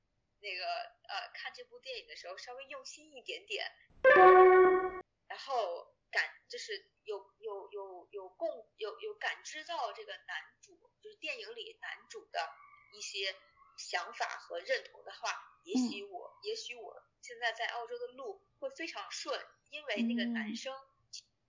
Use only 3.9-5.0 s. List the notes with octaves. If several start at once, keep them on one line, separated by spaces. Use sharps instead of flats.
C5
D5
F#4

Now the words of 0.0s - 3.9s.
那个呃看这部电影的时候稍微用心一点点，